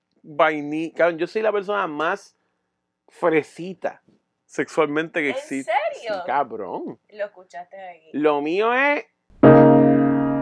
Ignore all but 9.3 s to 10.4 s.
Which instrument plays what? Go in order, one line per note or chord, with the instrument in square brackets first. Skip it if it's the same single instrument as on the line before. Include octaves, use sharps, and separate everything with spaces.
[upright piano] C#3 A#3 D#4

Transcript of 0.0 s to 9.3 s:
vainilla. Cabrón, yo soy la persona más fresita sexualmente que ¿En existe. serio? Sí, cabrón. Lo escuchaste aquí. Lo mío es.